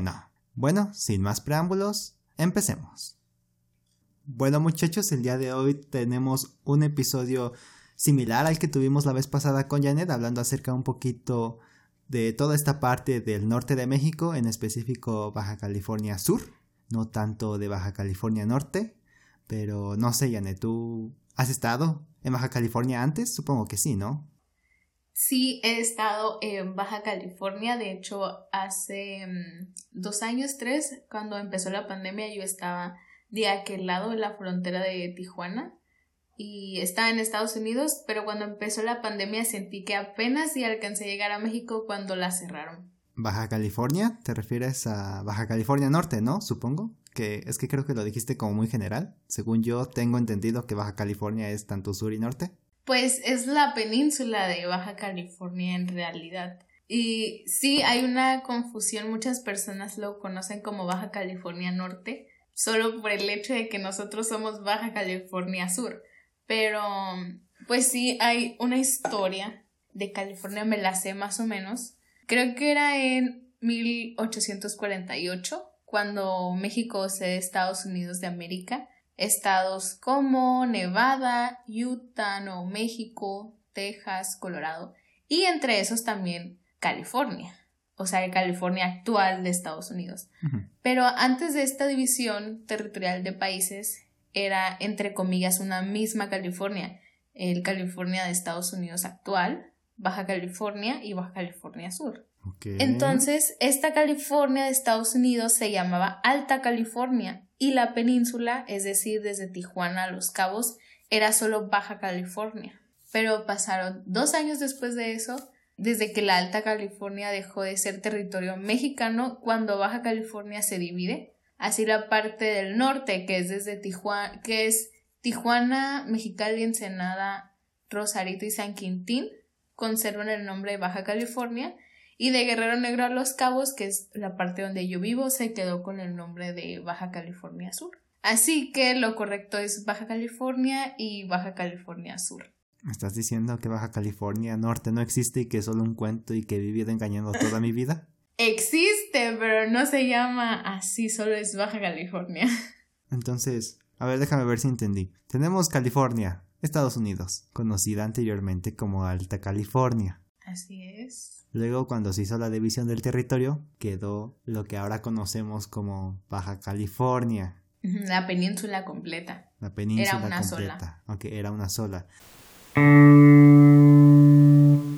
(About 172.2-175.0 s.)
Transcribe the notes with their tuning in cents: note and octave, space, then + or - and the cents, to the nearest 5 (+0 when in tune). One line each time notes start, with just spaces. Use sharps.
D3 -20